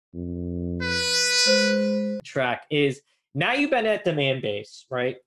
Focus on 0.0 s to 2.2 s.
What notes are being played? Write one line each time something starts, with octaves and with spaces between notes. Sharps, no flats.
F2
B4
G#3 C5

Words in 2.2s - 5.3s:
track is: now you've been at Demandbase, right?